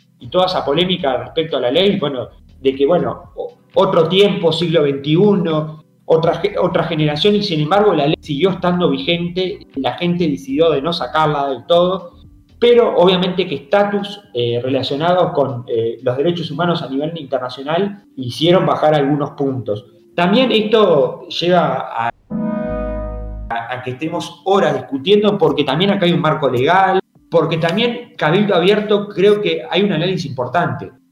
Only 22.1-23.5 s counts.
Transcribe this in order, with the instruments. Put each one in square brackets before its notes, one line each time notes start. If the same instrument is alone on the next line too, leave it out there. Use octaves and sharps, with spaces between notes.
[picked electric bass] E3 G3 A3 [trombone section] B3 D#4
[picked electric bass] G#1 G#3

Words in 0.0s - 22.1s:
y toda esa polémica respecto a la ley? Bueno, de que, bueno, otro tiempo, siglo XXI, otra, otra generación, y sin embargo la ley siguió estando vigente, la gente decidió de no sacarla del todo, pero obviamente que estatus eh, relacionados con eh, los derechos humanos a nivel internacional hicieron bajar algunos puntos. También esto lleva